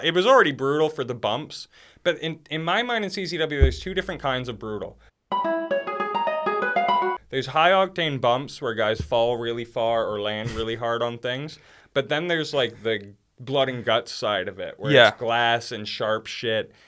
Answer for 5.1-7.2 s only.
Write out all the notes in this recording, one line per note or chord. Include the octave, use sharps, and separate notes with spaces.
B5
E4
C#5
G#4
G#4
A#5
D#5
G#4
B4
F5
B5
F#4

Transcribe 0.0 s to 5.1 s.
It was already brutal for the bumps, but in in my mind in CZW, there's two different kinds of brutal.